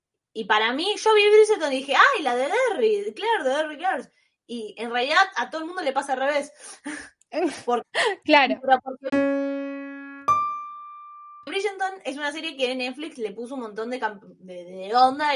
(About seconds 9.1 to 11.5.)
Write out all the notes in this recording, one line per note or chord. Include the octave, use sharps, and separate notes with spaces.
C#4
D6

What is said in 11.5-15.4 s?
Bridgerton es una serie que Netflix le puso un montón de, de onda